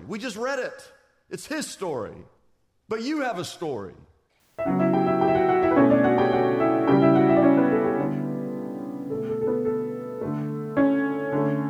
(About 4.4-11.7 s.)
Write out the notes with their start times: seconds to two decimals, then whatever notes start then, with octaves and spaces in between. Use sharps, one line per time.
4.59 E5
4.65 C#3 F#3 B3 F#4 F#5
4.79 E4 E5
4.93 G4 G5
5.07 E4 E5
5.21 G4 G5
5.28 E5
5.35 F#4 F#5
5.49 F#4 F#5
5.63 E4 E5
5.71 B4
5.76 B2 A3 C#4 C#5
5.90 D4 D5
6.04 F#4 F#5
6.18 G4 G5
6.32 F#4 F#5
6.60 E4 E5
6.87 C#3 E3 G3 G4 G5
7.02 E4 E5
7.15 F#4 F#5
7.29 E4 E5
7.36 D5
7.43 C#4 C#5
7.57 B3 B4
7.71 A4
7.85 G4
7.99 D3 G3 B3
9.10 B2 A3 A4
9.29 A4
9.41 A4
9.47 B3 B4
9.65 A4
10.21 D3 A3
10.77 C#4 C#5
11.32 D3 A3